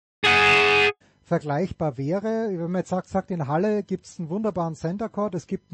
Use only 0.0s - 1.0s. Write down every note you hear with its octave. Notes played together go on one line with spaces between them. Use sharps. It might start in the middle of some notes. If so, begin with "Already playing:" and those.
G#4 F#5